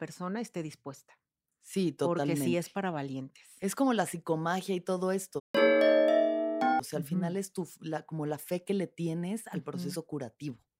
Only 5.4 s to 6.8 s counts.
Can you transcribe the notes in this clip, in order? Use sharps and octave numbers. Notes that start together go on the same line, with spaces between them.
A#3 D#4 G#4 C#5
D#5
E5
B3 G5